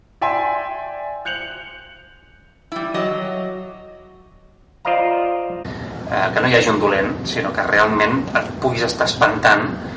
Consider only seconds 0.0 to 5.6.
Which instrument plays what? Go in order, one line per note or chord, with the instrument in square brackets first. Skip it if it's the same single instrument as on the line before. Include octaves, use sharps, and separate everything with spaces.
[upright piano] D5 E5 G5 G#5 C6
F#6 G6 C#7 F7 F#7
[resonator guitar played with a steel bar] G3 E4
F#3 D#5
[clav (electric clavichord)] F4 C5 D5 D#5 F5 A#5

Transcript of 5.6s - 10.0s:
Eh, que no hi hagi un dolent sinó que realment et puguis estar espantant